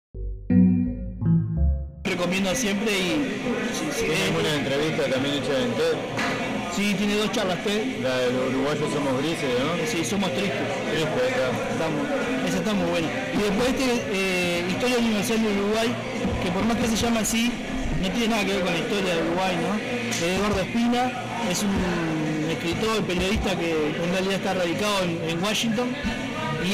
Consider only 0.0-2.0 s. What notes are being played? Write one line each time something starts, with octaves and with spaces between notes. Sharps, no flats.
G1
G2 F#3 B3
A1
A2 E3
C#2